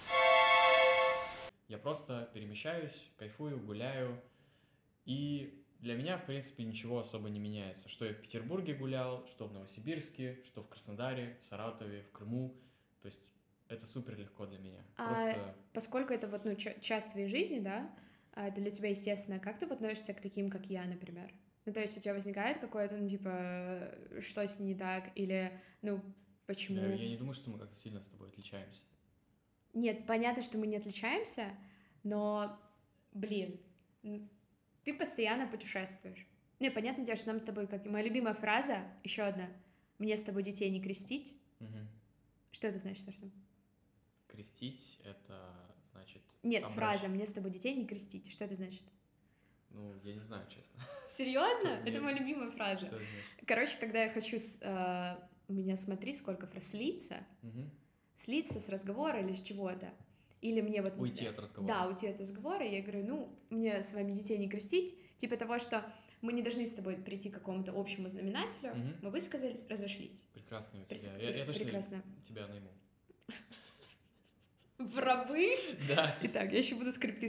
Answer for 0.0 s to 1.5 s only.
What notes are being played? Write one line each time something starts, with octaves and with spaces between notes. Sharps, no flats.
C5 E5 F5 A5 C#6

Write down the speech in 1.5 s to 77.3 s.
я просто перемещаюсь, кайфую, гуляю, и для меня, в принципе, ничего особо не меняется. Что я в Петербурге гулял, что в Новосибирске, что в Краснодаре, в Саратове, в Крыму. То есть это супер легко для меня. А Просто... поскольку это вот ну, часть твоей жизни, да, а это для тебя естественно, как ты относишься к таким, как я, например? Ну, то есть у тебя возникает какое-то, ну, типа, что с ней не так, или, ну, Почему? Я, я не думаю, что мы как-то сильно с тобой отличаемся. Нет, понятно, что мы не отличаемся, но, блин, ты постоянно путешествуешь. Не, понятно дело, что нам с тобой, как моя любимая фраза, еще одна, мне с тобой детей не крестить. Угу. Что это значит, Артем? Крестить— это значит... Нет, фраза «мне с тобой детей не крестить». Что это значит? Ну, я не знаю, честно. Серьезно? Это моя любимая фраза. Короче, когда я хочу э, у меня смотри, сколько фраз слиться, угу. слиться с разговора или с чего-то. Или мне вот... Уйти от разговора. Да, уйти от разговора. Я говорю, ну, мне с вами детей не крестить. Типа того, что мы не должны с тобой прийти к какому-то общему знаменателю. Угу. Мы высказались, разошлись. Прекрасно у тебя. Прес... Я, я точно Прекрасно. тебя найму. В рабы? Да. Итак, я еще буду скрипты